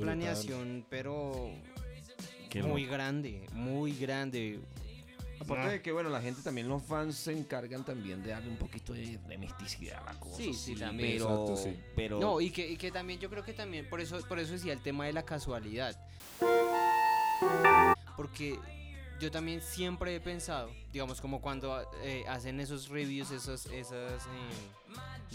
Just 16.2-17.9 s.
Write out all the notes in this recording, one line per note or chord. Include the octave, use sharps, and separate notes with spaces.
F4 A#4 F5
A5 A#5
E3 F#4 G4
F2 G4 A5 A#5 D6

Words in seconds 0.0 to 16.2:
planeación, pero Qué muy loco. grande, muy grande. Aparte Ah. de que, bueno, la gente también, los fans se encargan también de darle un poquito de, de misticidad a la cosa. Sí, sí, también. Pero, Exacto, sí. pero No, y que, y que también yo creo que también, por eso, por eso decía el tema de la casualidad,